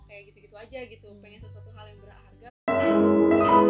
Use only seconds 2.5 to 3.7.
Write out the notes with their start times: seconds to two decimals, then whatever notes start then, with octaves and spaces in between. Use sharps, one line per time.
2.68 F#2 E5
2.83 E3
2.88 G#3
3.00 F#2
3.16 E3 G#3
3.31 F#2 E5
3.40 D#6
3.48 E3 G#3 B3 B5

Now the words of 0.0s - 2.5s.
kayak gitu-gitu aja gitu Hmm. pengen sesuatu hal yang berharga